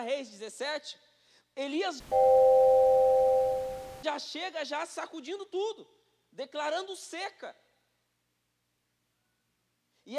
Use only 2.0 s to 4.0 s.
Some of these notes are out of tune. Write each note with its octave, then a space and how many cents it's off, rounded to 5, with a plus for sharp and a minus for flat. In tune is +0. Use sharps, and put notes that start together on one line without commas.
C5 -10 D#5 -30 G5 +0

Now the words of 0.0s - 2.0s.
Reis 17, Elias